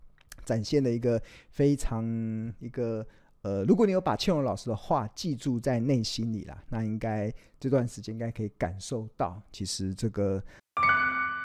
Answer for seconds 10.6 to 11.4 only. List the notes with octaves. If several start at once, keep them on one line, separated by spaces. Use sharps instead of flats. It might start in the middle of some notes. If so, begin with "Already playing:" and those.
D6
C#7
F#6